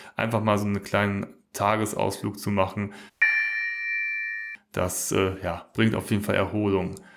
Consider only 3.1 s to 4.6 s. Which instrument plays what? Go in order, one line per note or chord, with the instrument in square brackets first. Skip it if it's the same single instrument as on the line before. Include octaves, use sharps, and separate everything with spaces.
[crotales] A6 A#6 D7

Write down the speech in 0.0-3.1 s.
einfach mal so einen kleinen Tagesausflug zu machen,